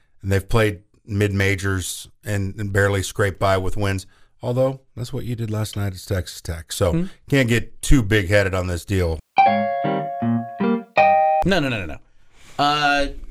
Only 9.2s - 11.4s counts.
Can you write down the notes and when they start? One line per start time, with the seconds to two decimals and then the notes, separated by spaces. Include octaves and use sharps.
9.38 G5
9.46 G#2 C#5 F5
9.84 D#3 G3 C4
10.22 A#2
10.61 G3 A#3
10.98 G2 D#5 G5